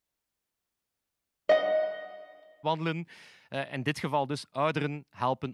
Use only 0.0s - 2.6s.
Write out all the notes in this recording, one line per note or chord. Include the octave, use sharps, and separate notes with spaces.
D#5 F#5